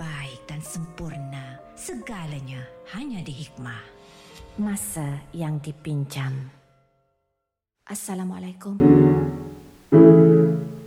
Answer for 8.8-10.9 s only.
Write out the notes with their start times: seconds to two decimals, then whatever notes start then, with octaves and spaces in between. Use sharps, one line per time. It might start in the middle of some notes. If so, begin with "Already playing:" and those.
Already playing: E2 D3 F#3 C#4 G#4
9.92 C#3 E3 A3 E4